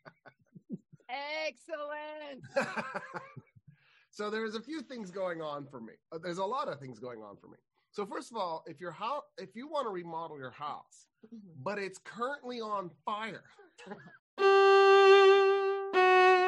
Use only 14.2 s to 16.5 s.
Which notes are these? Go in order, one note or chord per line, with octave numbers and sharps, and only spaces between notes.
G4
F#4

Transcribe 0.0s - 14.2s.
Excellent. so there's a few things going on for me. Uh, there's a lot of things going on for me. So first of all, if your house, if you want to remodel your house, mm-hmm. but it's currently on fire,